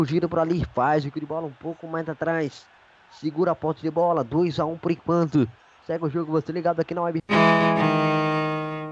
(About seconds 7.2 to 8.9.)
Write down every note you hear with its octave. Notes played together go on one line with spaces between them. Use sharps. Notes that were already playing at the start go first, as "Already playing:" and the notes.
E3 G#3
D#3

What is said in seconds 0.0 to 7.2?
o giro por ali. Faz o de bola um pouco mais atrás. Segura a ponte de bola. 2 a 1 um por enquanto. Segue o jogo, você ligado aqui na Web